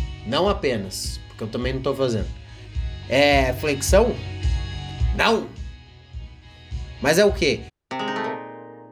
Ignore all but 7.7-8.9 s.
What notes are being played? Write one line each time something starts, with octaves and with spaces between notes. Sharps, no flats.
C3
G#3
D#4
A3
A#2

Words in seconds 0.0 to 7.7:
Não apenas. Porque eu também não estou fazendo. É flexão? Não. Mas é o que?